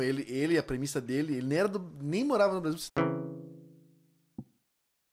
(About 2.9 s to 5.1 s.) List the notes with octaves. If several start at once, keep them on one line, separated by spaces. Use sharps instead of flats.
C#3 E3 C4 A#4